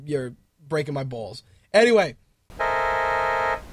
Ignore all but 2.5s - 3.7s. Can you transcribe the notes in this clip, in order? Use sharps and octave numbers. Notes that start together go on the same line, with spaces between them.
A4 A#4 C5 D#5 E5 G#5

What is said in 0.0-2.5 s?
you're breaking my balls. Anyway,